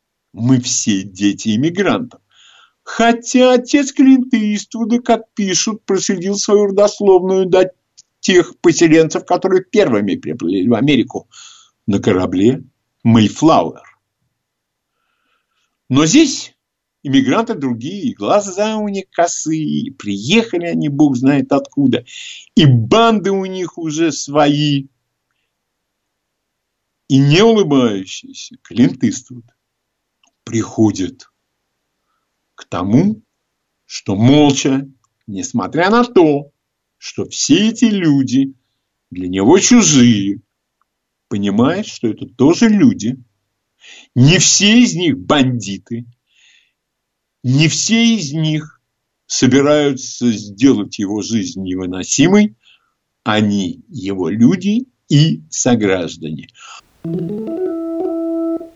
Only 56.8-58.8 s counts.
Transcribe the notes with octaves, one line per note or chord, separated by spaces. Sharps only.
E3
F#3
E3
G#3
A3
E4
F#4
E4
F#4
E4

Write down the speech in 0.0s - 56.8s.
Мы все дети иммигрантов. Хотя отец Клинта Иствуда, как пишут, проследил свою родословную до тех поселенцев, которые первыми приплыли в Америку. На корабле Мейфлауэр. Но здесь иммигранты другие, глаза у них косые, приехали они бог знает откуда, и банды у них уже свои– и не улыбающийся Клинт Иствуд приходит к тому, что молча, несмотря на то, что все эти люди для него чужие, понимает, что это тоже люди. Не все из них бандиты, не все из них собираются сделать его жизнь невыносимой, они его люди и сограждане.